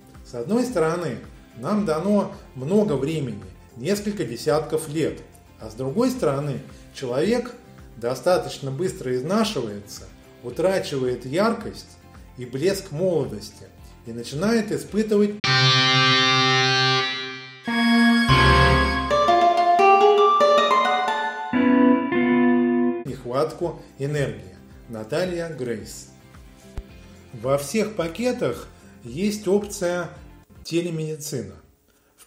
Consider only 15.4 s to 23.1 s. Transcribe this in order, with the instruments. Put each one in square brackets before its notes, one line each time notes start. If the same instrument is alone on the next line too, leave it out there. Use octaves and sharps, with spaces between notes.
[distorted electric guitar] C4 G4
[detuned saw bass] A#3 [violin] C#6 G#6
[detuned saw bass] C#2 [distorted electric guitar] C3 F3 [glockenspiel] C6
[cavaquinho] D5
F4
F4
F4
G4
G#4
D6
D5
D#5
C6
F#5
A5
[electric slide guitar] B3 C#4 E4 B4
B3 F4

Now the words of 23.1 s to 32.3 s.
нехватку энергии. Наталья Грейс. Во всех пакетах есть опция телемедицина. В